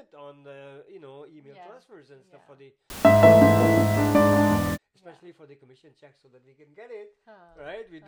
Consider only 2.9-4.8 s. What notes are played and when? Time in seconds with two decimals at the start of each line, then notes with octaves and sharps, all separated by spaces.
3.05 G#2 E5
3.23 E3 A3 E4 E5
3.41 G#2
3.60 E3 A3 E4
3.77 G#2
3.96 G#3 D4
4.15 G#2 D5
4.33 G#3 D4
4.51 E2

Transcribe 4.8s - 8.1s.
especially yeah. for the commission check so that we can get it huh. right we